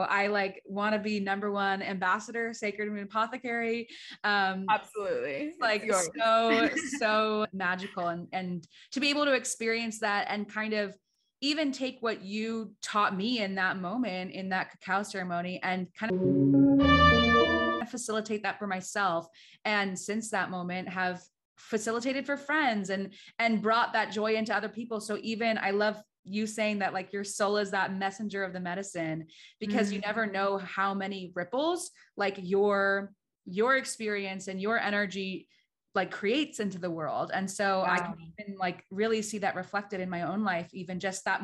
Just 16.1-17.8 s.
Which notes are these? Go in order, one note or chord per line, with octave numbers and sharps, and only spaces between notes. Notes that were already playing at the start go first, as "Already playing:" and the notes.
Already playing: F#3
C#3
C#4
E2 D5
A#3
E4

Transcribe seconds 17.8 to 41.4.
of facilitate that for myself, and since that moment have facilitated for friends and and brought that joy into other people. So even i love you saying that like your soul is that messenger of the medicine because mm-hmm. you never know how many ripples like your your experience and your energy like creates into the world and so wow. i can even like really see that reflected in my own life even just that